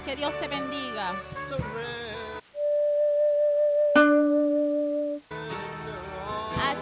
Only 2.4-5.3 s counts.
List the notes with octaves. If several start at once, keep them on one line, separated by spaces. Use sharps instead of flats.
D5
D4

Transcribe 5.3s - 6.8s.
A